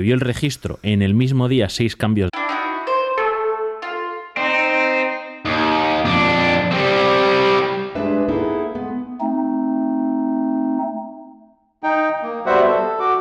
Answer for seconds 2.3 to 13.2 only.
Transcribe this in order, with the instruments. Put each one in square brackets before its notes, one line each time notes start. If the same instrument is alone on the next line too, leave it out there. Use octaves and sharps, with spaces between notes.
[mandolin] D4 E4
D#4 E4 F#4
C5
[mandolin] A3 [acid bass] A4
[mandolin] F4
[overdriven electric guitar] C4 [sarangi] D#4
[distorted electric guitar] D#2
F2 D4
G3 C4
[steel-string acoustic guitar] G3 G#3 D4 G#4 B4 E5
A#3 B3 D#4 E4 G#4 A4
G#3 B3
[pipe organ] A3 C4 D#4
[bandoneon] D#4 G5
A#3
G3 B3 F#4 C5 E5 F#5
A4
F#4 D6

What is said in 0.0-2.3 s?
vio el registro en el mismo día seis cambios